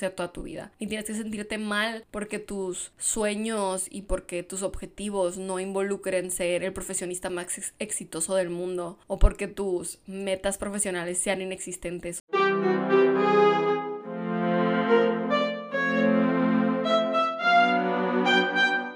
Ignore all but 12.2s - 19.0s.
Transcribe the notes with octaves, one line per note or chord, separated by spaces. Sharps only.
E3 G3 C4 G4
F#4
G4
G#4
F3 A3 C4
A#4
D5
F3 A3 C4 C#5
E5
E5
F#3 B3 D4 F5
G5
G5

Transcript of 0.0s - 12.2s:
sea toda tu vida. Ni tienes que sentirte mal porque tus sueños y porque tus objetivos no involucren ser el profesionista más exitoso del mundo o porque tus metas profesionales sean inexistentes.